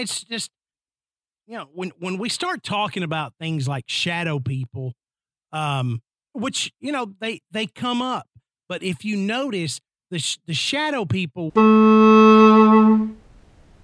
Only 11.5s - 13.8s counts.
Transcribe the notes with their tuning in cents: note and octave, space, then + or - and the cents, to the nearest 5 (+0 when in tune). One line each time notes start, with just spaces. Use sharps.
A3 -20